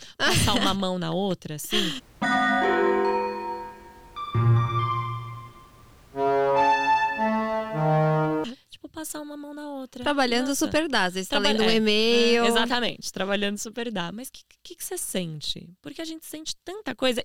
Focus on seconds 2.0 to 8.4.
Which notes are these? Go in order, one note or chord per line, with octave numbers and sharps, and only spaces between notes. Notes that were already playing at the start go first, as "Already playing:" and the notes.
G#3 C4 F#5 F#6 A#6
F4 G4 B4
A#5
D6
A#2
D6
C6
C#3
A5
A3
D#3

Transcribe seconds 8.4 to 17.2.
Tipo, passar uma mão na outra. Trabalhando Nossa. super dá. Você está lendo um e-mail. É, exatamente, trabalhando super dá. Mas o que, que, que, você sente? Porque a gente sente tanta coisa.